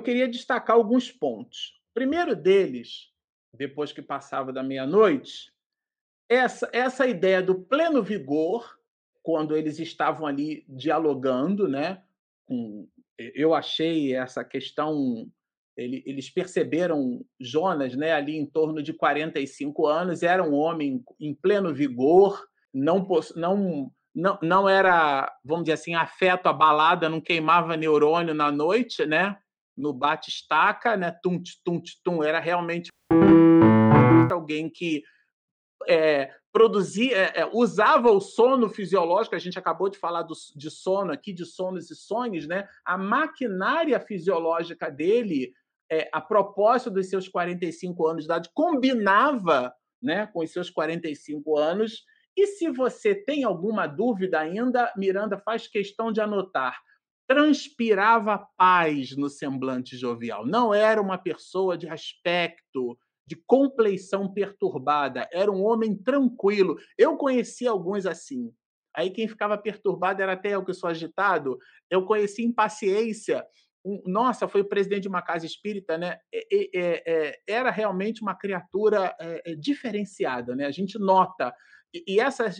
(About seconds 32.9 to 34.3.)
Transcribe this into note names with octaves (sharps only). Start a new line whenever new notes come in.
E3
G3
E3
A2
D3
B2
E3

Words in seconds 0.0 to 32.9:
queria destacar alguns pontos. O primeiro deles, depois que passava da meia-noite, essa, essa ideia do pleno vigor, quando eles estavam ali dialogando, né? Com, eu achei essa questão ele, eles perceberam Jonas né, ali em torno de 45 anos, era um homem em pleno vigor, não, não, não, não era, vamos dizer assim, afeto abalada, não queimava neurônio na noite, né? No bate-estaca, né? Tum, tum, tum, era realmente